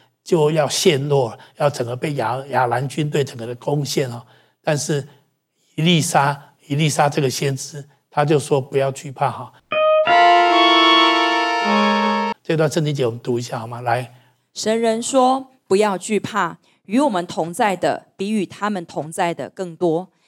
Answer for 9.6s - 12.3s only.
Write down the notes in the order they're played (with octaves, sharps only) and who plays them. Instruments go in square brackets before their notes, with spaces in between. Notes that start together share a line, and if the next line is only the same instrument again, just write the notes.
[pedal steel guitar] D#5
[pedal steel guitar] F4 F5 [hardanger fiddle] A4 A#4 [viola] B5
[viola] E4 C#6
G#3 C#5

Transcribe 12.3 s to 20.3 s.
这段圣经节我们读一下好吗？来，神人说不要惧怕，与我们同在的比与他们同在的更多。